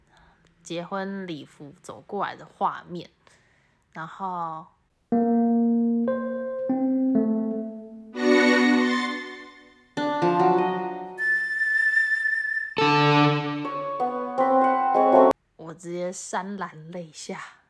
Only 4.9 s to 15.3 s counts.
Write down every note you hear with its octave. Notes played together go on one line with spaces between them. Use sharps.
A#3
C5
C4
A3
B3 D4 F#4 A#6 C#7
C6 A6
D4
F3
F#3
D#5
A6
D3 A4
C#5
B3
C4 B4
C5 F#5
G#3 C4 C#5
F#3 A3 C4 C#4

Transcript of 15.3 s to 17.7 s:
我直接潸然泪下，